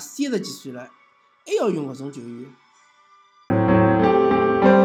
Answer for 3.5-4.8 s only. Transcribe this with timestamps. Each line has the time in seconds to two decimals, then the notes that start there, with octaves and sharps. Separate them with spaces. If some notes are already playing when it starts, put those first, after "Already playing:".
Already playing: A2 F#3 C4
3.68 A2 F#3 C4
3.99 A3 C4 G4
4.31 A3 C4 G4
4.62 G3 C4 G4 C5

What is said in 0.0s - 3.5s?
三十几岁了，还要用搿种球员。